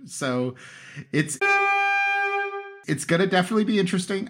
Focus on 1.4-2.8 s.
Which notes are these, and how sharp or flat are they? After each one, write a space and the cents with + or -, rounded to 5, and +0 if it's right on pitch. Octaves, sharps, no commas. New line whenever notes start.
G4 +30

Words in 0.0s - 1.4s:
So it's